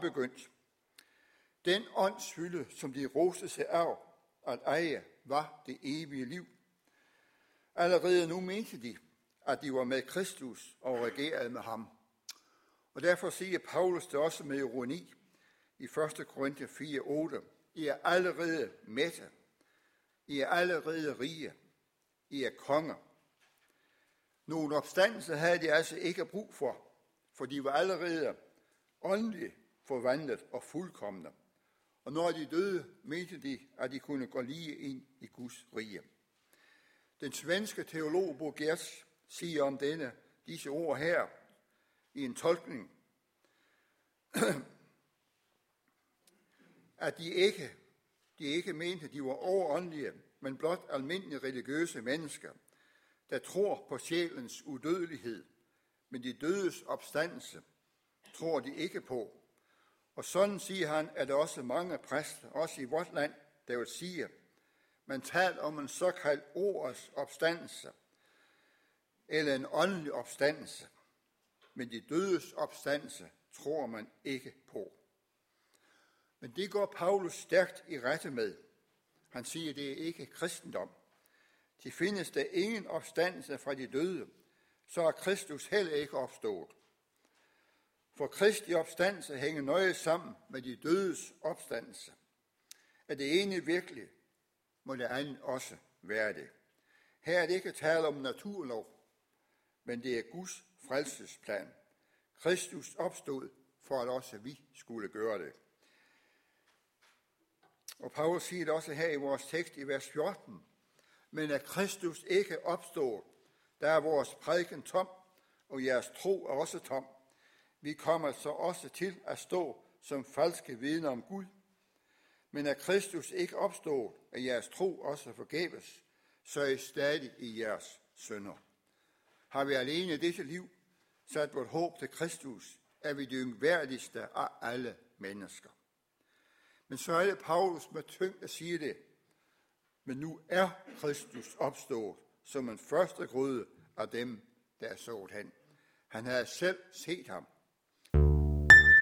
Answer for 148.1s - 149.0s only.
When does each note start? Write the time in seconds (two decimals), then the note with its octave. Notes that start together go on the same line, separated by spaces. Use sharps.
148.14 D2
148.70 A6